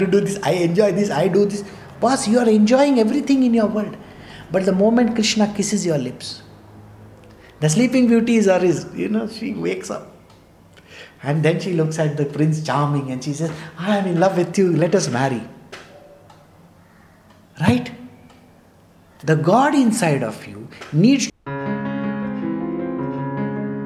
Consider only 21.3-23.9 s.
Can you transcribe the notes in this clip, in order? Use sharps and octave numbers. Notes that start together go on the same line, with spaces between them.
C#3
G#3
C#4
G#3
C4
E3
F4
C4
C#3
C#3
G#3
G#3